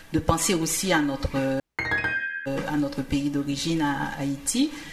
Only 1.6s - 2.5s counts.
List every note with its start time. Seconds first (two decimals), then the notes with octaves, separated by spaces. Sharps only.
1.79 C7
1.85 A#6
1.91 G#6
1.98 D#7
2.04 G6